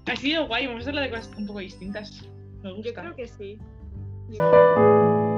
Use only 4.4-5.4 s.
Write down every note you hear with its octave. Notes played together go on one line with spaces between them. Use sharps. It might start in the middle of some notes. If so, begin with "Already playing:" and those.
Already playing: E3 B4 D5
E3 B4 D5
A2 G#4 B4
E3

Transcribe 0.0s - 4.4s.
Ha sido guay, vamos a hablar de cosas un poco distintas. Me gusta. Yo creo que sí. Yo